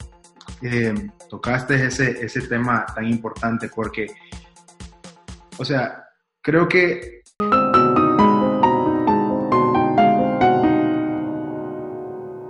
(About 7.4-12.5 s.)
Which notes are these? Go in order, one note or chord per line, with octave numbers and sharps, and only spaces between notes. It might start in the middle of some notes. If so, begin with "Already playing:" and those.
Already playing: G#3 D#6
C4 E6
B2 E6
D#4 D#6
G#3 B5
C4
B2 A#5
D#4
G#3 A5
C4
B2 C6
D#4 G5
G#3 F5
C4
B2 F#5
D#4